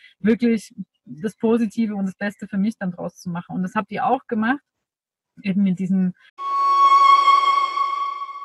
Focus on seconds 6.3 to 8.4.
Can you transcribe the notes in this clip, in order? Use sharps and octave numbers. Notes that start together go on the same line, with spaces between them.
C#6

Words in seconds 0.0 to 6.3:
wirklich das Positive und das Beste für mich dann draus zu machen. Und das habt ihr auch gemacht eben mit diesen